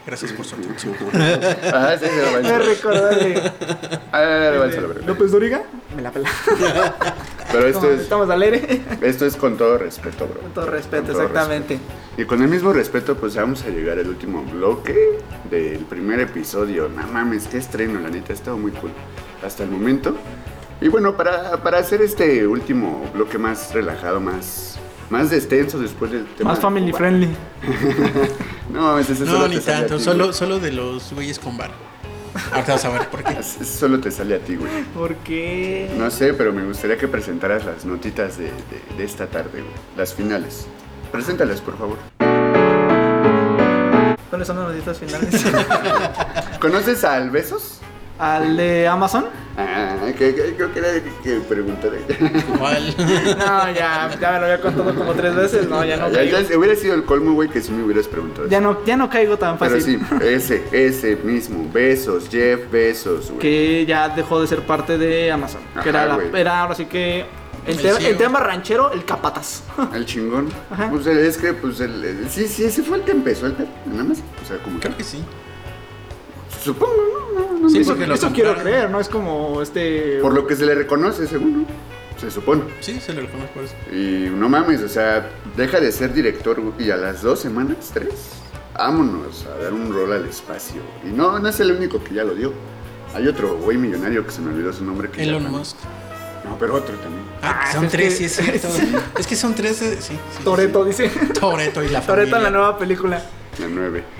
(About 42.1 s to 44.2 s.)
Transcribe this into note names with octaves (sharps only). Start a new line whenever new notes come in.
B2 A3 D4 F#4
D3 F#3 A3 D4 G#4
B2 A3 E4
A2 G#3 C#4
F#3 B3 D4
B2 A3 E4 G#4